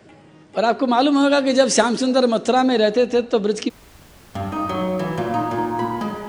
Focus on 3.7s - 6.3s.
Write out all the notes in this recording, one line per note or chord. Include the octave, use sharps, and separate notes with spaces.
G2
D#4
F#3
E3
A#2
D#4
A#2
B5
G#3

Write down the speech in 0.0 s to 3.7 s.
और आपको मालूम होगा कि जब श्याम सुंदर मथुरा में रहते थे तो ब्रज की